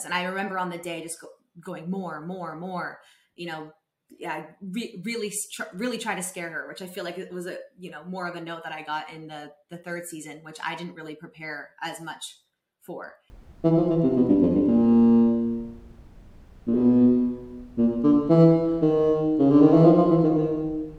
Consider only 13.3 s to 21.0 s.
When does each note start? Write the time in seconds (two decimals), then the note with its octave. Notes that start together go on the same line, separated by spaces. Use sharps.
13.64 E3
13.77 F3
13.90 E3
14.03 C3
14.16 B2
14.29 G2
14.42 F2
14.55 G2
14.68 A#2
16.67 A#2
16.74 B2
17.78 A#2
18.03 D3
18.29 E3
18.82 D#3
19.39 C#3
19.50 D3
19.61 D#3
19.73 E3
19.85 F3
19.97 F3
20.11 E3
20.24 D#3
20.37 D#3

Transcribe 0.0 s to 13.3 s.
And I remember on the day just go, going more, more, more, you know, yeah, re- really, tr- really try to scare her, which I feel like it was a, you know, more of a note that I got in the, the third season, which I didn't really prepare as much for.